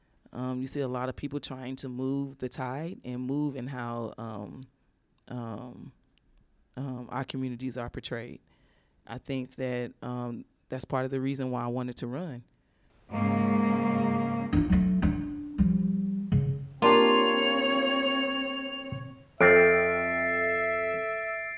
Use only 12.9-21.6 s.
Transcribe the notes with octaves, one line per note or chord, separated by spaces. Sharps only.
G#2 C#3 A#3
D4 F4
F#3 A3
C#4 D4
F3 G3
C#3
A#3 C4 D4 F4 G4 C#5 F7
F2 C4 A4 E5 A6 C7 D7